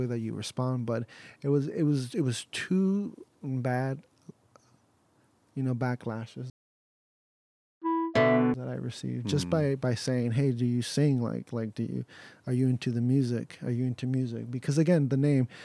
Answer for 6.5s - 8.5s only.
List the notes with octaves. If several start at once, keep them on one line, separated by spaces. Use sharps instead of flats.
E4
B2 D3 E5